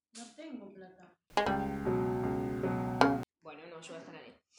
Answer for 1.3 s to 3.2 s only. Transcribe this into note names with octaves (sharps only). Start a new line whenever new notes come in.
G#3
C#2 G3
B2 F#3
C#2
B2 F#3
C#3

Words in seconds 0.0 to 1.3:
No tengo plata.